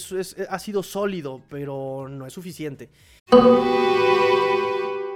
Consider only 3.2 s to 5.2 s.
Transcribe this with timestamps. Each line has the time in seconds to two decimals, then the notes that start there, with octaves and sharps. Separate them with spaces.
3.32 B3 F#4 G4 B4